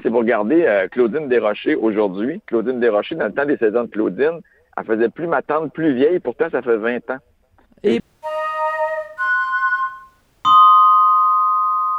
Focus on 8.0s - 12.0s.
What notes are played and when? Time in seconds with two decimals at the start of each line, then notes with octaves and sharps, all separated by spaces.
8.24 D#5 A#5
9.18 C6 F#6
10.45 C6 D#6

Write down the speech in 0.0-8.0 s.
sais, c'est pour regarder euh, Claudine Desrochers aujourd'hui. Claudine Desrochers, dans le temps des saisons de Claudine, elle faisait plus ma tante plus vieille, pourtant ça fait 20 ans. Et,